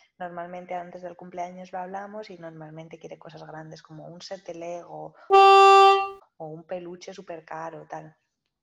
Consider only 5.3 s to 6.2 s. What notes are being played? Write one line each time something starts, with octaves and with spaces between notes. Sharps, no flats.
G4